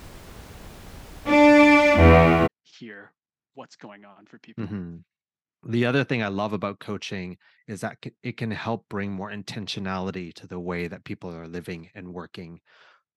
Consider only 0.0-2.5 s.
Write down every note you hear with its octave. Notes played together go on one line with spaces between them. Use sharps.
D4
E2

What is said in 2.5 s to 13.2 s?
hear what's going on for people. Mhm. The other thing I love about coaching is that it can help bring more intentionality to the way that people are living and working.